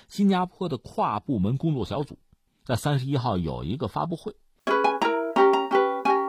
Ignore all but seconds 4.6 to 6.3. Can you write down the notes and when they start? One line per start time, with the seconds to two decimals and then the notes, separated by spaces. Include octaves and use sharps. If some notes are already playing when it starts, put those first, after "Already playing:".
4.67 C#4 G#4 B4 C#5
4.84 G#5
5.02 E4 A#4 A#5
5.36 C#4 G4 A#4 A#5
5.53 A#5
5.71 C#4 G4 B4
6.05 C#4 G4 A#4 G#5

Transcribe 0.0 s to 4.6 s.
新加坡的跨部门工作小组在三十一号有一个发布会，